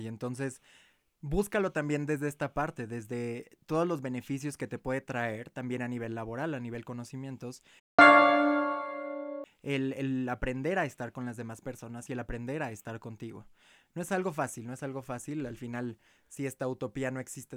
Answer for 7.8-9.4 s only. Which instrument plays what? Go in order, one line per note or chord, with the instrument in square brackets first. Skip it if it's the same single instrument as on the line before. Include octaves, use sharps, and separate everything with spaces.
[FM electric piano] D4 C#5 [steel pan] F5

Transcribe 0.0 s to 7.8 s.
Y entonces búscalo también desde esta parte, desde todos los beneficios que te puede traer, también a nivel laboral, a nivel conocimientos,